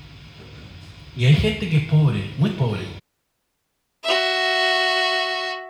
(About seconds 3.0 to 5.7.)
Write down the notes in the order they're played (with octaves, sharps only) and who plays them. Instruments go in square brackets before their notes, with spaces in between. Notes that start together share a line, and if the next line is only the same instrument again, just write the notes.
[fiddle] F#4 E5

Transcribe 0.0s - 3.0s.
Y hay gente que es pobre, muy pobre,